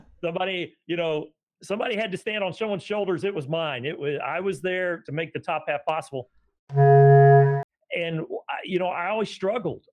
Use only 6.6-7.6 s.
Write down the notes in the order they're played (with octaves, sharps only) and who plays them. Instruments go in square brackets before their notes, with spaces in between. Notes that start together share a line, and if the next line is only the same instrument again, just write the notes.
[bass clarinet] C#3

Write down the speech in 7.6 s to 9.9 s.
And you know, I always struggled.